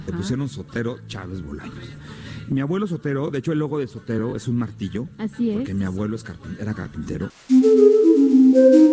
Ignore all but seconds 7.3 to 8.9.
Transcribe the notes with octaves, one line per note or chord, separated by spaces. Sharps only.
C4
A4
G#4
A4
E4
C#4
C4
C5
D#4